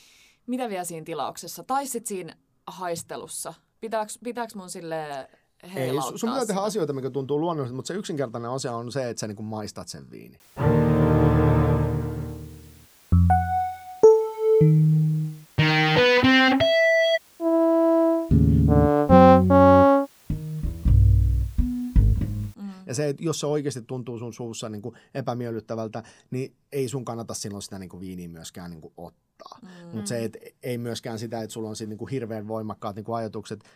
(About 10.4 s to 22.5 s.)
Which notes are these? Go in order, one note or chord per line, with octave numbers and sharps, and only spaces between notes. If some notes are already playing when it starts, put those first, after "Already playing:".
D#2 A#2 D3 D#3
F2
F#5
A4
D#3
D#3
B3
C4
E5
E4
D#2 A2 C#3
D3
F#2 F#3 C4
C#4
D#3
E2 E3
B1 G2
B3
G#1 C#4
F#1 G#2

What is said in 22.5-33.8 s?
Mm. Ja se, että jos se oikeasti tuntuu sun suussa niin epämiellyttävältä, niin ei sun kannata silloin sitä niin viiniä myöskään niin ottaa. Mm. Mutta se, että ei myöskään sitä, että sulla on sit niin hirveän voimakkaat niin ajatukset.